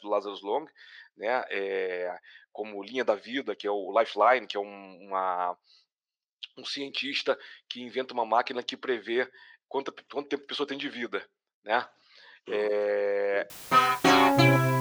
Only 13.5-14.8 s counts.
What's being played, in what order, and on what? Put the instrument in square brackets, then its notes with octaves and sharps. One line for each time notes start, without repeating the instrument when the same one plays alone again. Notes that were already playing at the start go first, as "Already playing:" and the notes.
[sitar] C3 B3
[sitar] G2 C3 F#4 [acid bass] C#4
[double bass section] C3 [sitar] E4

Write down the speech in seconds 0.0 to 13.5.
do Lazarus Long, né, é, como Linha da Vida, que é o Lifeline, que é um, uma, um cientista que inventa uma máquina que prevê quanto, quanto tempo a pessoa tem de vida. Né? É,